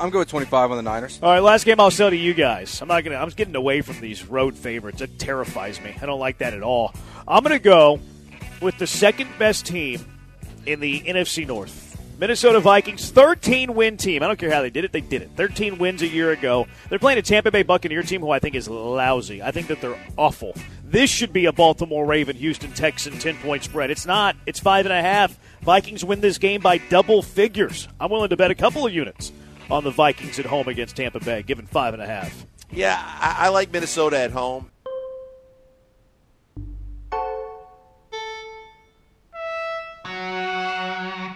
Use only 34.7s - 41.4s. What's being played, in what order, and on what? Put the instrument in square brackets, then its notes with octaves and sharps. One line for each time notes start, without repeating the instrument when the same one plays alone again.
[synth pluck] C5
G1
A4 C5 F#5 A5 C#6
[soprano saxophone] A4
[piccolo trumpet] E5
[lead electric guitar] F#3 [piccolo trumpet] F#5